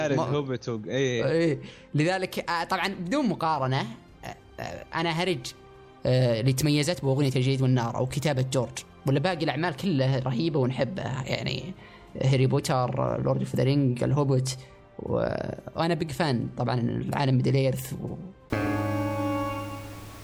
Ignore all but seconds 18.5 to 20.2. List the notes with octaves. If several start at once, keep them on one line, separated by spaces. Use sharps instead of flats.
G#2 C#4 D4